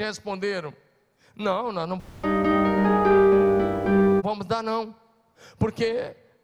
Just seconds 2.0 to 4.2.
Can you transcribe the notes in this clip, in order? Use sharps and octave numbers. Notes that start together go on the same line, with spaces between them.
G2 D#4
D#4
G3
A#4
G2
G#4
G3 G4
G2
G3 E4
G3 G4